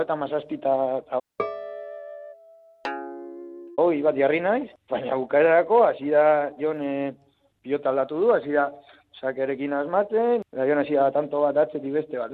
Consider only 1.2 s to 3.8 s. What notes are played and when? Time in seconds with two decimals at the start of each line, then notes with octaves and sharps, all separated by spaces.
1.40 G#4 D5 E5
2.85 C#3 F4